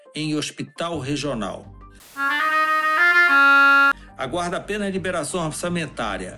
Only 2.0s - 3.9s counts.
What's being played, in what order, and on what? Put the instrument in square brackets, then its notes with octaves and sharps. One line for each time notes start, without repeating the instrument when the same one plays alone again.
[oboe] C#4
D4
D#4
D#4
D#4
D#4
F4
F4
C#4